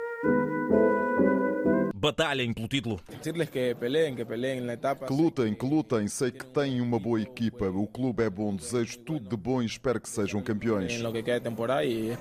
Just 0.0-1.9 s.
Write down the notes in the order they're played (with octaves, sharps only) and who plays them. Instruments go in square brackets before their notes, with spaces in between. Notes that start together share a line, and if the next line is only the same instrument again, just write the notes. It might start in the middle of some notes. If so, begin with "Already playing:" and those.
Already playing: [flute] A#4
[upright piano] D#3 G#3 B3 [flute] B4
[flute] B4
[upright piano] G#3 B3 E4 A4 C5 [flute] B4
[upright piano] G3 C4 D#4 G#4 C#5
[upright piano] D#3 G3 B3 E4 [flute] B4
[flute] C5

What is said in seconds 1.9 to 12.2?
Batalhem pelo título. Que lutem, que lutem. Sei que têm uma boa equipa. O clube é bom. Desejo tudo de bom e espero que sejam campeões.